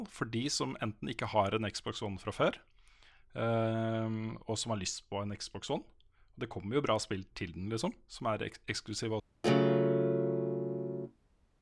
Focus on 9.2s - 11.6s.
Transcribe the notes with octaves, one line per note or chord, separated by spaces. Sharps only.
C#3 F#3 A3 F4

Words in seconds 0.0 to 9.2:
for de som enten ikke har en Xbox One fra før, eh, og som har lyst på en Xbox One. Det kommer jo bra spill til den, liksom, som er ek eksklusive